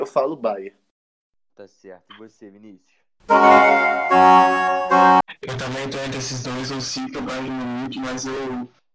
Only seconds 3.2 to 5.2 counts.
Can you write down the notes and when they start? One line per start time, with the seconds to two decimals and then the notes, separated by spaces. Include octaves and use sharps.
3.30 G#3 C#4 F#4 A#4
3.43 F#5
3.50 F5
3.64 F#5
3.70 F5
4.10 F#3 C#4 F#4 C#5
4.90 F#3 C#4 F#4 C5